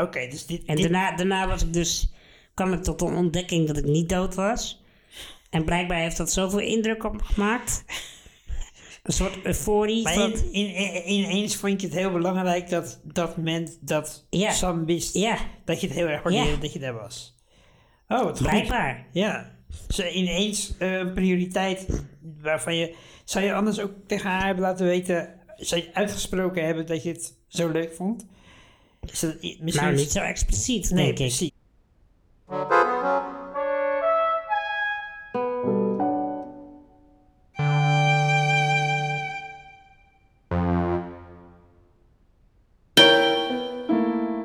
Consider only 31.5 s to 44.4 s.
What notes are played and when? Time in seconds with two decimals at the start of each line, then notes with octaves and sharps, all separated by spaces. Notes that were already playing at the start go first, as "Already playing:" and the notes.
32.50 D3 F#3
32.70 F4 G#4 A4 B4 C5
32.84 B3
33.02 F#3 C#4
33.54 D4 C#5
34.01 E5
34.50 G#5
35.34 B3
35.63 B2 G3 A4
35.99 D4 C#5 F#5
37.59 D3 G5
40.51 F2
42.97 E4 A#4 C#5 G5
43.49 B3
43.89 A3 A#3 E4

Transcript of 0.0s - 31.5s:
oké. dus dit, En dit- daarna, daarna was ik dus, kwam ik tot een ontdekking dat ik niet dood was. En blijkbaar heeft dat zoveel indruk op me gemaakt. Een soort euforie. Maar van, in, in, in- ineens vond je het heel belangrijk dat dat moment dat Ja. Sam wist ja, dat je het heel erg waardeerde Ja. dat je daar was. Oh, wat goed. blijkbaar. Ja. Dus ineens eh, een prioriteit waarvan je... Zou je anders ook tegen haar hebben laten weten... Zou je uitgesproken hebben dat je het zo leuk vond? Is dat misschien Nou, niet zo expliciet, Nee, denk precies.